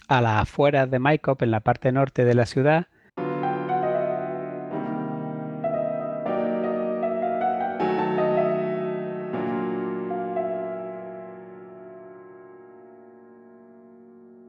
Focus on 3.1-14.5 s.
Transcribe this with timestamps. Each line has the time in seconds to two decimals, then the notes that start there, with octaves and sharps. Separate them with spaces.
3.17 D3 F#3 B3 D4 F4
3.43 G5
3.69 F#5
3.83 D#5
3.94 E5
4.71 C3 D#3 G3 A#3
5.64 E5
5.74 D#5
6.00 D#5
6.26 F#3 A#3 D#4 G4 D5
6.64 D#5
7.03 E5
7.22 F5
7.41 F#5
7.60 G5
7.79 D#3 F#3 A3 G#5
7.98 A5
8.18 D#5
8.37 E5
9.33 A#2 F#3 A#3 D4 F4
10.10 F5
10.36 E5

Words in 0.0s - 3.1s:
a las afueras de Maikop, en la parte norte de la ciudad.